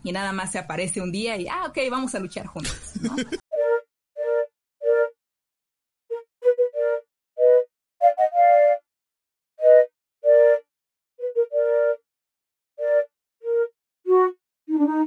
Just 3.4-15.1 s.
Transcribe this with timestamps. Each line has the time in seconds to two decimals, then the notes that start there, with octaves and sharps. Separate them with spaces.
3.51 D#5
3.56 A#4 D5
4.19 A#4 D5
4.83 A#4 D5
6.11 A#4
6.42 B4
6.58 B4
6.74 A#4 D5
7.38 B4 D#5
8.02 D5 F5
8.18 D#5 F#5
8.33 D5 F5
9.61 B4 D#5
10.24 A#4 D5
11.20 B4
11.36 A#4
11.51 A#4 D5
12.79 A#4 D5
13.43 A#4
14.06 F#4
14.70 D#4
14.78 D4
14.86 D#4